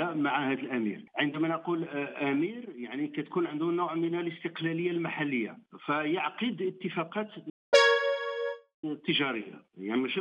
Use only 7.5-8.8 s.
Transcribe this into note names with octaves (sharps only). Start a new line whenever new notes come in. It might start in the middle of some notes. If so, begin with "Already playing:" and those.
A#4 C#5 G#6